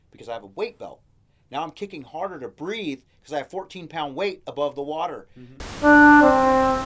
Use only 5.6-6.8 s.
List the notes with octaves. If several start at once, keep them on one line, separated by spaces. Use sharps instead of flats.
D4
C4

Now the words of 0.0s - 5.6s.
because I have a weight belt. Now I'm kicking harder to breathe because I have 14 pound weight above the water. Mm-hmm.